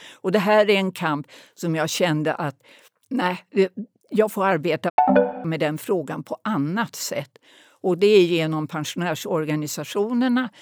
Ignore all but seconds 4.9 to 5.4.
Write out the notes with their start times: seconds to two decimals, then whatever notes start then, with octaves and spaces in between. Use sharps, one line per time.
4.98 F#5 A5
5.08 G3 C4
5.16 B4 D5